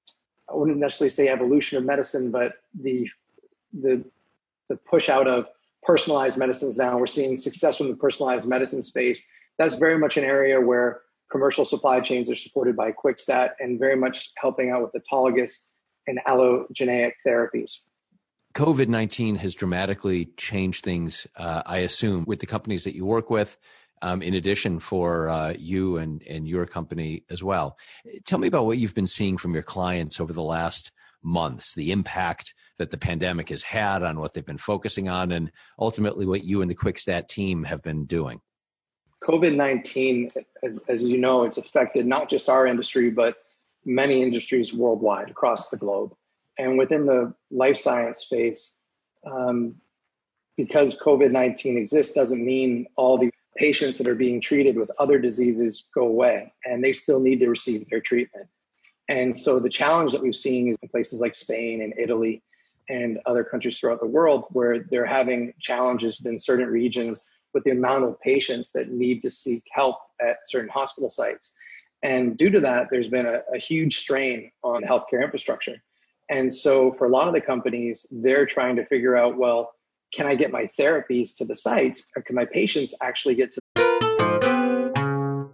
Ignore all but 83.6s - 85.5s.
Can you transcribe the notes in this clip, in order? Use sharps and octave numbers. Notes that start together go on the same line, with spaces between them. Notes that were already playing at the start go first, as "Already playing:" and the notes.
F4 A#4 B4
A4
G#2 F3
B3 C4 G4
C#3